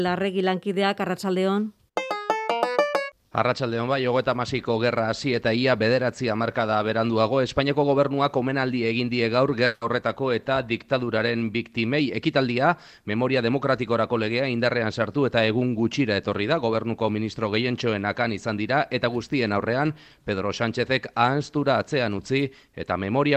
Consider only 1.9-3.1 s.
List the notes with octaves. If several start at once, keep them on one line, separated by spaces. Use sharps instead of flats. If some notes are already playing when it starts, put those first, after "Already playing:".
C5
G#4
A4
A#3
B3
D5
C#5